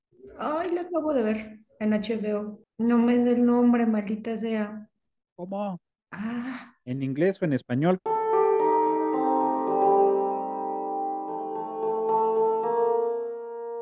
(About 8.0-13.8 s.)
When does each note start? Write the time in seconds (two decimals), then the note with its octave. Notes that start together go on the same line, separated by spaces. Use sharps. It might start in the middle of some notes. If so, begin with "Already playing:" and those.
8.06 A4
8.33 G4
8.59 D#4
8.86 D#4
9.13 C4
9.40 A3
9.67 G3
9.82 G3
11.28 A3
11.55 A3
11.82 A3
12.09 A3
12.36 A3
12.63 A#3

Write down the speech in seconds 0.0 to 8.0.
Ay, la acabo de ver en HBO. No me des el nombre, maldita sea. ¿Cómo? Ah, En inglés o en español,